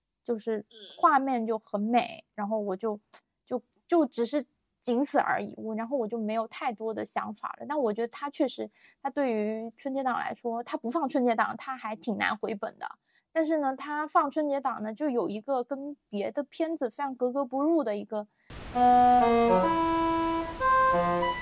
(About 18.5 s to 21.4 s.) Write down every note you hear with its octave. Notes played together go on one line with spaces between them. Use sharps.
B3
A#3
F#3
E4
C5
F3
B5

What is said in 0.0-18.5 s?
就是画面就很美，然后我就就就只是仅此而已，我然后我就没有太多的想法了。但我觉得它确实，它对于春节档来说，它不放春节档，它还挺难回本的。但是呢，它放春节档呢，就有一个跟别的片子非常格格不入的一个